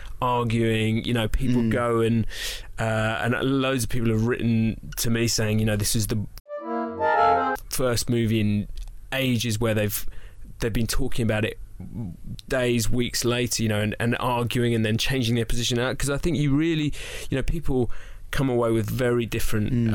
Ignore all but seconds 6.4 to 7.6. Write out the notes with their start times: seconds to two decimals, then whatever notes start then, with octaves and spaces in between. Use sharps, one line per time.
6.48 D5
6.61 A#3 E4
6.87 F#2
7.00 G#4 A#4 D#5 A5
7.14 F2 A4 F5 G#5
7.34 C4 G#4 C5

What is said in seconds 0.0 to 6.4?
arguing. You know, people Mm. go and uh, and loads of people have written to me saying, you know, this is the